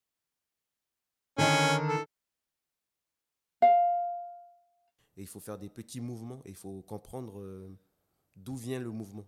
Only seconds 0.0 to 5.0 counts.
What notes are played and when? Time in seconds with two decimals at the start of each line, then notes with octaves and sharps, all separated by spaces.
1.38 D3 D#3 C#4
1.88 A4
3.62 F5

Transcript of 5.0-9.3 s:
et il faut faire des petits mouvements et il faut comprendre euh, d'où vient le mouvement.